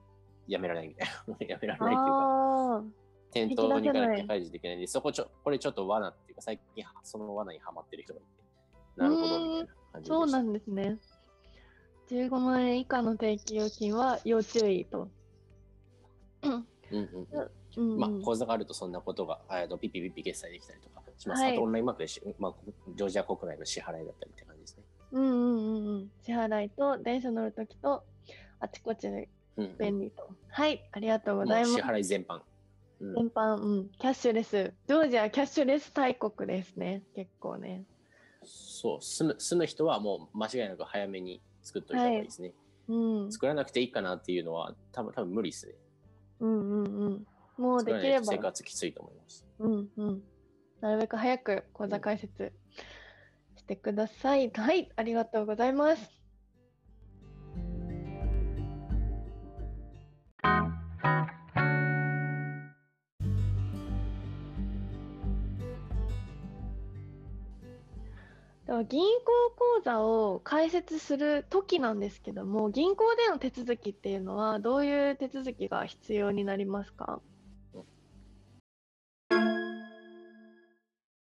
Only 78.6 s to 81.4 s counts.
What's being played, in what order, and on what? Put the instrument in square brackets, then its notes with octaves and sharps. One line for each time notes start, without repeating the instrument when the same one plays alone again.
[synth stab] A3 F4 G#6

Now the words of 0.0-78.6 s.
やめられないみたいな。やめられないっていうか、店頭に行かなきゃ開示できないんで、そこちょ、これちょっと罠っていうか、最近その罠にはまってる人がいて、なるほど、みたいな感じで。そうなんですね。15万円以下の定期預金は要注意と。うんうんうんうん。うんまあ、口座があるとそんなことが、あのピッピピッピ決済できたりとかします。はいあとオンラインマークでし、まあ、ジョージア国内の支払いだったりって感じですね。うんうんうんうん。支払いと電車乗るときとあちこちでうん、うん。便利と。はい、ありがとうごもざいうます支。払い全般。うん全般、うん、キャッシュレス。ジョージアキャッシュレス大国ですね。結構ね。そう住む住む人はもう間違いなく早めに作っといた方がいいですね。うん。作らなくていいかなっていうのは多分多分無理ですね。うんうんうん。もう作できれば生、活きついと思います。うんうん。なるべく早く口座開設してください。はい、ありがとうございます。銀行口座を開設するときなんですけども、銀行での手続きっていうのはどういう手続きが必要になりますか？